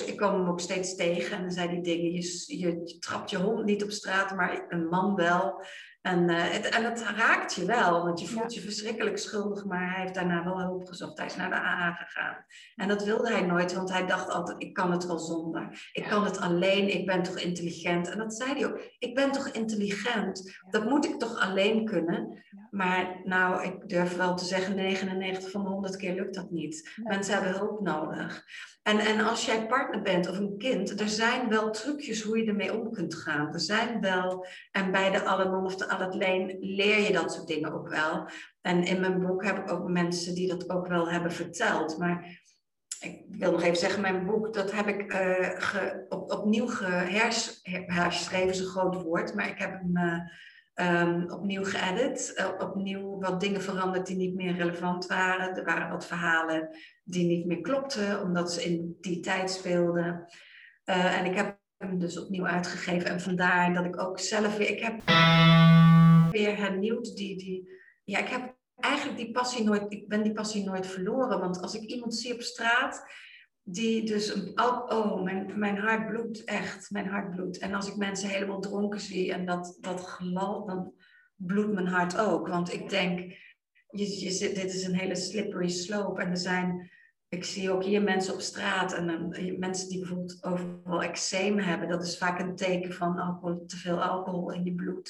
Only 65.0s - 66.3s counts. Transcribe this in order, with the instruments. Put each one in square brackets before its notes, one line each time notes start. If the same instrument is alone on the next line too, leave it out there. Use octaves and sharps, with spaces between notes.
[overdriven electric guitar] E3 E5